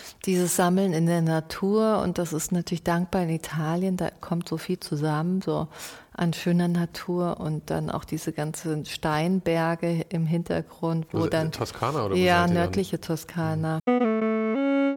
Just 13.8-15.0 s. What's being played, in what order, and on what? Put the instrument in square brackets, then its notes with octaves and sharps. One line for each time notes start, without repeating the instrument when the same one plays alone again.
[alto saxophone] B3
B3
A3
A3
C#4